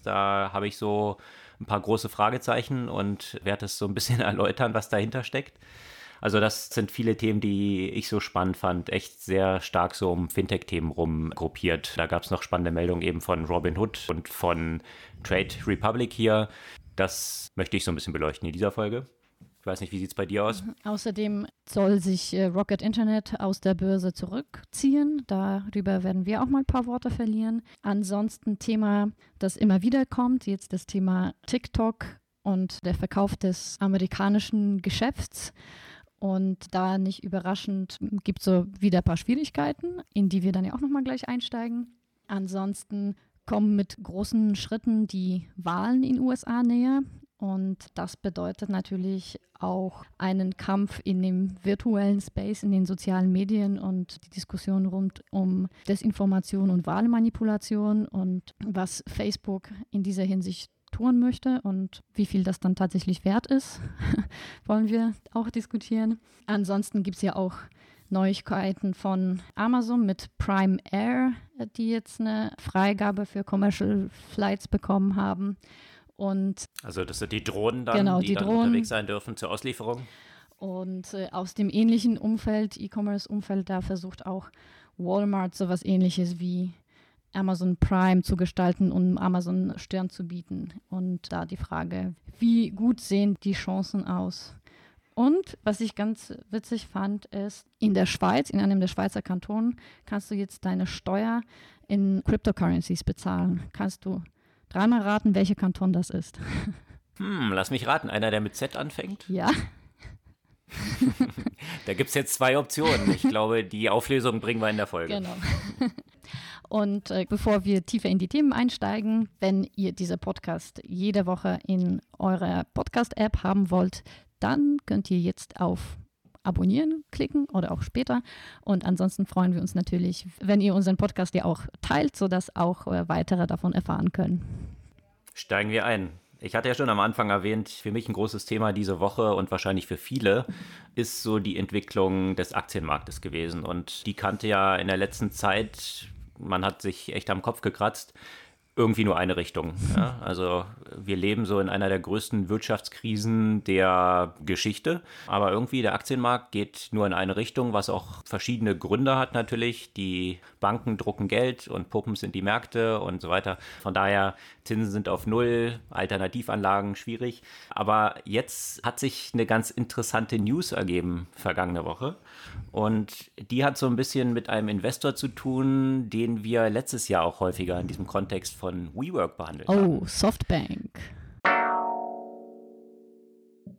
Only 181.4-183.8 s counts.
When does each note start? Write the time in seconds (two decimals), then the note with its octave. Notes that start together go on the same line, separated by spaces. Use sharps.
181.45 F#3 A3 A#3 D4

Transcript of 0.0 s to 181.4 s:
Da habe ich so ein paar große Fragezeichen und werde es so ein bisschen erläutern, was dahinter steckt. Also das sind viele Themen, die ich so spannend fand, echt sehr stark so um Fintech-Themen rumgruppiert. Da gab es noch spannende Meldungen eben von Robinhood und von Trade Republic hier. Das möchte ich so ein bisschen beleuchten in dieser Folge. Ich weiß nicht, wie sieht es bei dir aus? Mhm. Außerdem soll sich äh, Rocket Internet aus der Börse zurückziehen. Darüber werden wir auch mal ein paar Worte verlieren. Ansonsten Thema, das immer wieder kommt, jetzt das Thema TikTok und der Verkauf des amerikanischen Geschäfts. Und da nicht überraschend gibt es so wieder ein paar Schwierigkeiten, in die wir dann ja auch nochmal gleich einsteigen. Ansonsten kommen mit großen Schritten die Wahlen in den USA näher. Und das bedeutet natürlich auch einen Kampf in dem virtuellen Space, in den sozialen Medien und die Diskussion rund um Desinformation und Wahlmanipulation und was Facebook in dieser Hinsicht tun möchte und wie viel das dann tatsächlich wert ist, wollen wir auch diskutieren. Ansonsten gibt es ja auch Neuigkeiten von Amazon mit Prime Air, die jetzt eine Freigabe für Commercial Flights bekommen haben. Und also das sind die Drohnen dann, genau, die, die dann Drohnen. unterwegs sein dürfen zur Auslieferung. Und äh, aus dem ähnlichen Umfeld, E-Commerce-Umfeld, da versucht auch Walmart sowas ähnliches wie Amazon Prime zu gestalten, um Amazon Stern zu bieten. Und da die Frage, wie gut sehen die Chancen aus? Und was ich ganz witzig fand, ist, in der Schweiz, in einem der Schweizer Kantonen, kannst du jetzt deine Steuer in Cryptocurrencies bezahlen. Kannst du Dreimal raten, welcher Kanton das ist. Hm, lass mich raten. Einer, der mit Z anfängt? Ja. da gibt es jetzt zwei Optionen. Ich glaube, die Auflösung bringen wir in der Folge. Genau. Und äh, bevor wir tiefer in die Themen einsteigen, wenn ihr diese Podcast jede Woche in eurer Podcast-App haben wollt, dann könnt ihr jetzt auf Abonnieren klicken oder auch später. Und ansonsten freuen wir uns natürlich, wenn ihr unseren Podcast ja auch teilt, sodass auch äh, weitere davon erfahren können. Steigen wir ein. Ich hatte ja schon am Anfang erwähnt, für mich ein großes Thema diese Woche und wahrscheinlich für viele ist so die Entwicklung des Aktienmarktes gewesen. Und die kannte ja in der letzten Zeit, man hat sich echt am Kopf gekratzt, irgendwie nur eine Richtung. Ja? Also wir leben so in einer der größten Wirtschaftskrisen der Geschichte, aber irgendwie der Aktienmarkt geht nur in eine Richtung, was auch verschiedene Gründe hat natürlich. Die Banken drucken Geld und Puppen sind die Märkte und so weiter. Von daher Zinsen sind auf Null, Alternativanlagen schwierig. Aber jetzt hat sich eine ganz interessante News ergeben vergangene Woche. Und die hat so ein bisschen mit einem Investor zu tun, den wir letztes Jahr auch häufiger in diesem Kontext von WeWork behandelt oh, haben. Oh, Softbank.